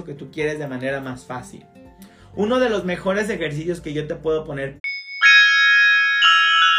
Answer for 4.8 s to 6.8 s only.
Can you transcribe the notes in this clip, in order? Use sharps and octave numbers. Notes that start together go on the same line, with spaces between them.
C#7
E6 F6 G#6 A#6 C#7 D#7
E6 F6 F7 F#7
F#6